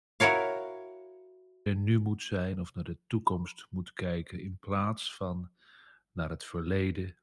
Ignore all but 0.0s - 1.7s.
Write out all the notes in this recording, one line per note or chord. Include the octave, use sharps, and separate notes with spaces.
E4 F#4 A#4 C#5 F5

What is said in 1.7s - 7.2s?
en nu moet zijn of naar de toekomst moet kijken in plaats van naar het verleden,